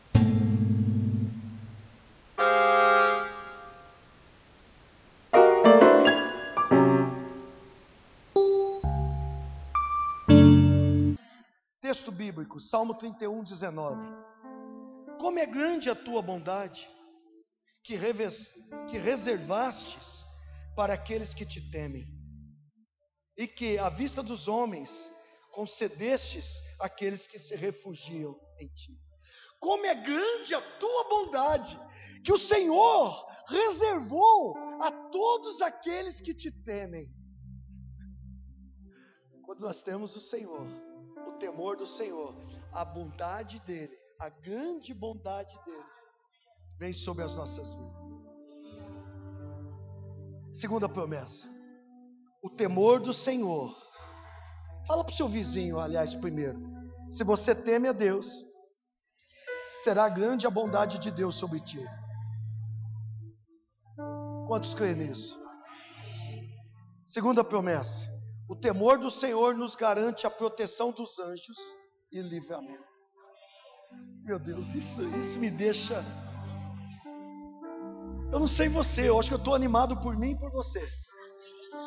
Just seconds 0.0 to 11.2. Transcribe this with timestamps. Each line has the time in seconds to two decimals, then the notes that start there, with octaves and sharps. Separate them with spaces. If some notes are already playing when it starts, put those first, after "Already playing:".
0.14 G#2 B2 A3 A#3
2.38 G#3 G4 G#4 C5 F5
5.33 F#4 G4 A#4 D#5 F5
5.64 A3 A#3 D5
5.81 D4 E4 F#4 B4 C5
6.05 G#6 F7
6.57 D6
6.71 C3 F#3 C#4
8.36 G4
8.84 C#2
9.75 D6
10.28 F#2 C#3 A3 D4